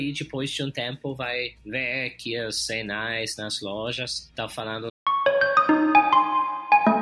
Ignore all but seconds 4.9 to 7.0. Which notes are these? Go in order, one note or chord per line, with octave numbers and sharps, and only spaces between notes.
C#6
C#5
G6
D#6
D#4
G#5
C6
G#5
A3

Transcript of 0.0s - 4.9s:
e depois de um tempo vai vai ver que os sinais nas lojas estão falando